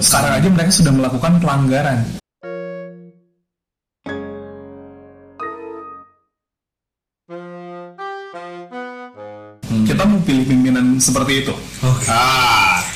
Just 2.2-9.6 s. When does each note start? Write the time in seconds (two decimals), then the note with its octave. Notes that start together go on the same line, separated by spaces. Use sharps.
2.43 F3 F4 A#4 C#5
4.06 F#1 G#3 C#4 G#6
5.40 E4 A4 A#4 D#6 A#6
7.30 F3
7.98 G4
8.33 F3
8.71 B3
9.16 G#2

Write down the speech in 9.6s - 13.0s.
Kita mau pilih pimpinan seperti itu. Oke. ah